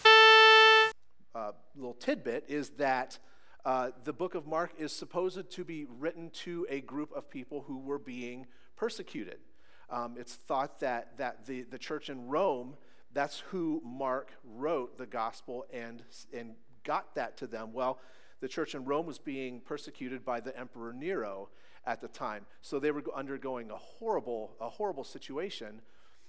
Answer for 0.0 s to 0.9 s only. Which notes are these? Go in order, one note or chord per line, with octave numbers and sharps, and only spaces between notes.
A4